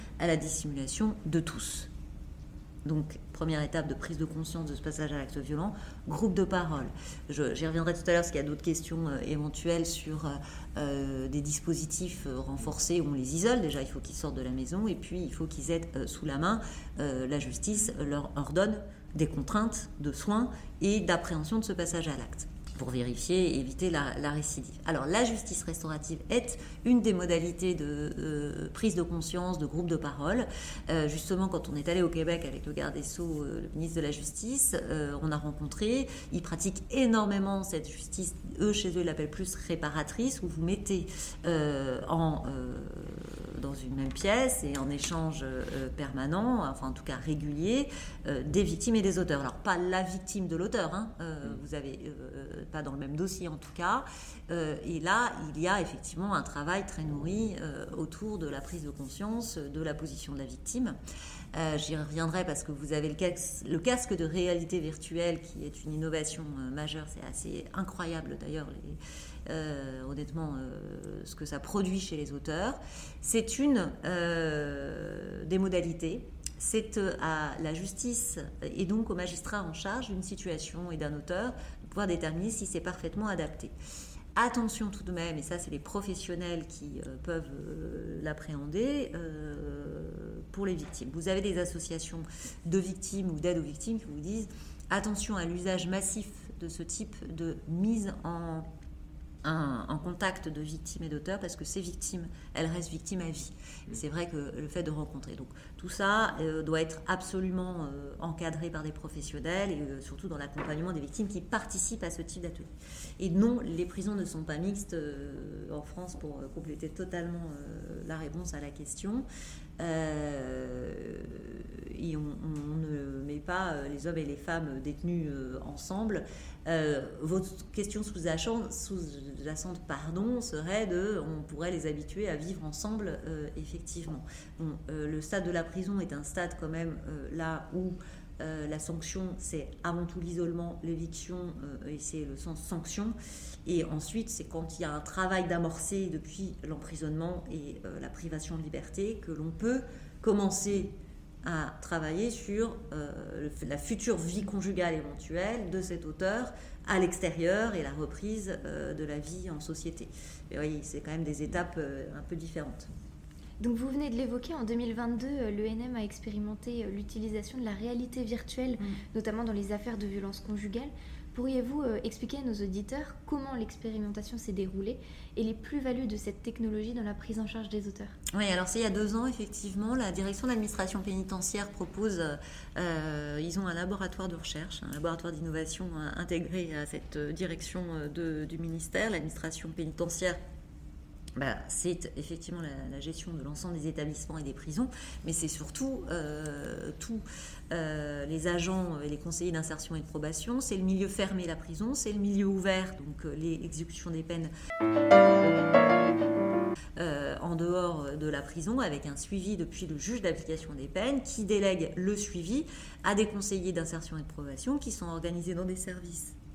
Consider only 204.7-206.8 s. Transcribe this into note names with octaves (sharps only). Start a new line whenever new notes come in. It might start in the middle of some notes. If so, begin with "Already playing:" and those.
Already playing: E5
A2
D4
G3 D5 F5
A2
E3
D4
A#3 C#5 E5
F4 D5 F5
A2
D4
G3
F4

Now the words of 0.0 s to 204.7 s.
à la dissimulation de tous. Donc, première étape de prise de conscience de ce passage à l'acte violent, groupe de parole. J'y reviendrai tout à l'heure parce qu'il y a d'autres questions euh, éventuelles sur euh, euh, des dispositifs renforcés où on les isole. Déjà, il faut qu'ils sortent de la maison et puis il faut qu'ils aient sous la main. la justice leur ordonne des contraintes de soins et d'appréhension de ce passage à l'acte pour vérifier et éviter la, récidive. Alors la justice restaurative est une des modalités de euh, prise de conscience, de groupe de parole. Euh, justement, quand on est allé au Québec avec le garde des Sceaux, euh, le ministre de la Justice, on a rencontré, ils pratiquent énormément cette justice, eux chez eux ils l'appellent plus réparatrice, où vous mettez en, dans une même pièce et en échange permanent, enfin en tout cas régulier, des victimes et des auteurs. Alors pas la victime de l'auteur, hein, vous avez pas dans le même dossier en tout cas. Euh, et là, il y a effectivement un travail très nourri euh, autour de la prise de conscience de la position de la victime. Euh, j'y reviendrai parce que vous avez le casque, le casque, de réalité virtuelle qui est une innovation majeure. C'est assez incroyable d'ailleurs, honnêtement, ce que ça produit chez les auteurs. C'est une des modalités c'est euh, à la justice et donc au magistrat en charge d'une situation et d'un auteur de pouvoir déterminer si c'est parfaitement adapté. Attention tout de même, et ça c'est les professionnels qui euh, peuvent euh, l'appréhender, pour les victimes. Vous avez des associations de victimes ou d'aide aux victimes qui vous disent attention à l'usage massif de ce type de mise en en contact de victimes et d'auteurs parce que ces victimes, elles restent victimes à vie. C'est vrai que le fait de rencontrer. Donc tout ça euh, doit être absolument euh, encadré par des professionnels et euh, surtout dans l'accompagnement des victimes qui participent à ce type d'atelier. Et non, les prisons ne sont pas mixtes en France pour compléter totalement la réponse à la question. Et on, ne met pas les hommes et les femmes détenus ensemble. votre question sous-jacente, serait de on pourrait les habituer à vivre ensemble, euh, effectivement. Euh, le stade de la prison est un stade quand même euh, là où la sanction, c'est avant tout l'isolement, l'éviction, et c'est le sens sanction. Et ensuite, c'est quand il y a un travail d'amorcer depuis l'emprisonnement et la privation de liberté que l'on peut commencer à travailler sur euh, la future vie conjugale éventuelle de cet auteur à l'extérieur et la reprise euh, de la vie en société. Mais oui, c'est quand même des étapes euh, un peu différentes. Donc vous venez de l'évoquer, en 2022, l'ENM a expérimenté l'utilisation de la réalité virtuelle, mm. notamment dans les affaires de violence conjugale. Pourriez-vous expliquer à nos auditeurs comment l'expérimentation s'est déroulée et les plus-values de cette technologie dans la prise en charge des auteurs? Oui, alors c'est il y a deux ans, effectivement, la direction d'administration pénitentiaire propose, ils ont un laboratoire de recherche, un laboratoire d'innovation intégré à cette direction du ministère, l'administration pénitentiaire bah, c'est effectivement la, gestion de l'ensemble des établissements et des prisons, mais c'est surtout euh, tous euh, les agents et les conseillers d'insertion et de probation, c'est le milieu fermé, la prison, c'est le milieu ouvert, donc euh, les exécutions des peines